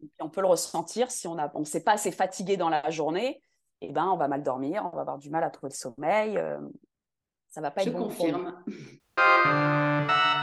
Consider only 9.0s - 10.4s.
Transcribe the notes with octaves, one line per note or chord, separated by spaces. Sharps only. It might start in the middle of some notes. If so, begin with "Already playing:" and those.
F4 G4 C5 D#5
D3
E5 F#5 A#5 E6